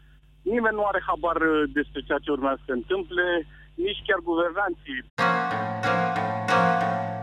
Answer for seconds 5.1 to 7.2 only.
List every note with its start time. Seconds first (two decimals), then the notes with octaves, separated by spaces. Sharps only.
5.18 F3 A#3 C#4 F#4
5.51 A2
5.83 F3 A#3 C#4 F#4
6.16 A2
6.48 F3 A#3 C#4 F#4
6.81 A2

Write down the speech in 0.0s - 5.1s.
nimeni nu are habar uh, despre ceea ce urmează să se întâmple, nici chiar guvernanții